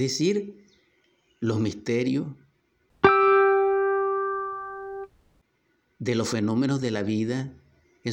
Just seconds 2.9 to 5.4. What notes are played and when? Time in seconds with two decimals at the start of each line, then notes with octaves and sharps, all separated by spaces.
3.04 G4 G5 E6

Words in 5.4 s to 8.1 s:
de los fenómenos de la vida en